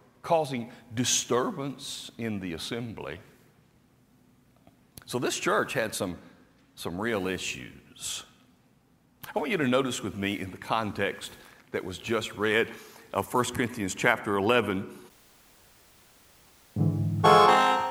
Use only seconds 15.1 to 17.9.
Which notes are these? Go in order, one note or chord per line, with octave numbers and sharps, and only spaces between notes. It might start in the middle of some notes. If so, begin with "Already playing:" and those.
G#2 D3 E3
F3 G#3 A4 F#5 G#5 C#6 G#6
C4 A#5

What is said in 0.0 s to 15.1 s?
causing disturbance in the assembly. So this church had some, some real issues. I want you to notice with me in the context that was just read of 1 Corinthians chapter 11,